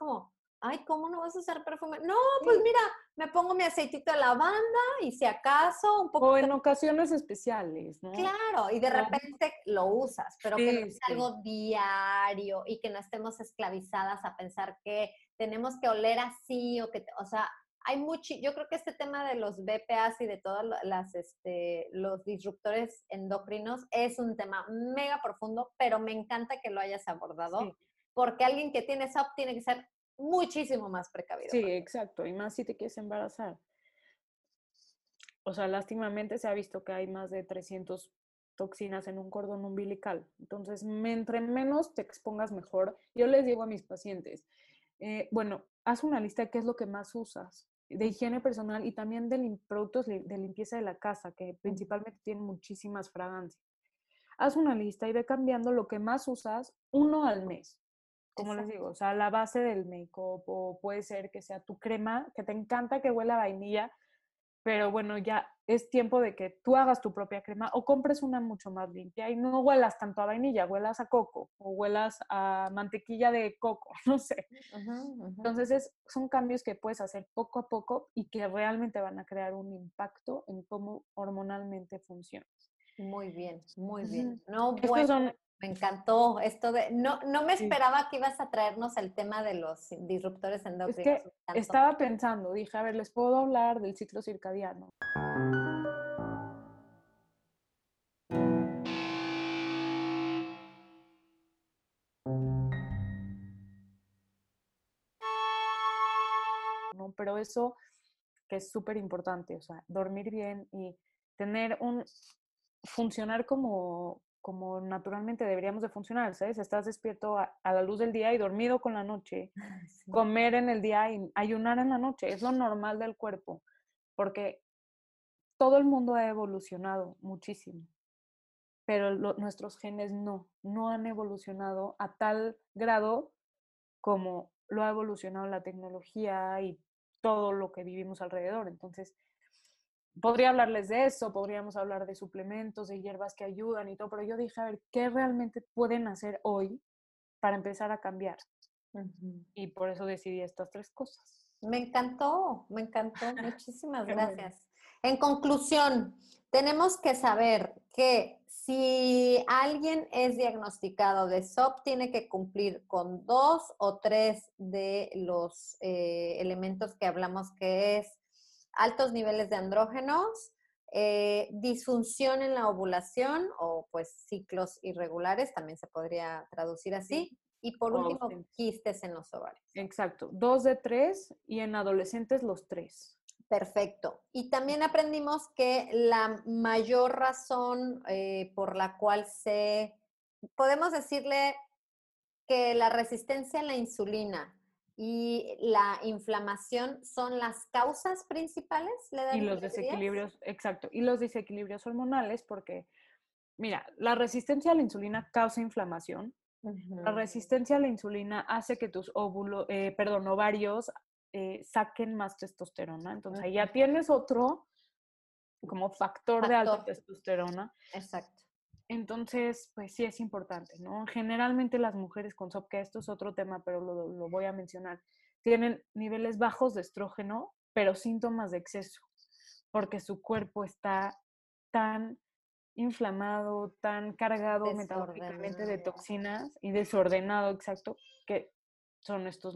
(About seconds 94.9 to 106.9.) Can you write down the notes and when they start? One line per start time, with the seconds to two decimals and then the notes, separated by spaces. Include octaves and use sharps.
95.02 G#6
95.15 D2
95.36 C3
95.53 F#6
95.66 D#4
95.85 D5
96.18 A1
98.31 F#2 B2 E3
98.86 E4 C5
102.26 C3
102.42 C2 F#3
102.72 F#3 A#6
102.91 G2 A#2
105.23 A4 C#6